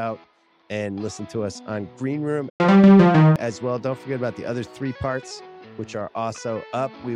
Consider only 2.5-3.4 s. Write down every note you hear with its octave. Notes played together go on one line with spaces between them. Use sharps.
F3
G3
G3
F3
D#3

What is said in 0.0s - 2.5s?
out and listen to us on Green Room